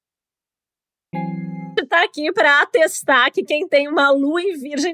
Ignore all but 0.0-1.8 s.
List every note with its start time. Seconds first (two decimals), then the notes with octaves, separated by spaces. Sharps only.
1.13 E3 F#3 C4 G#5 C7